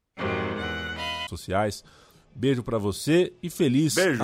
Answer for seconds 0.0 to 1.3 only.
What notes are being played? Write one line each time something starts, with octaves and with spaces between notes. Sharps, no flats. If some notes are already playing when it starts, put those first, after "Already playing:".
F2 G#2 C3 D#3 F#3
E2 F#5
D#5 F5 B5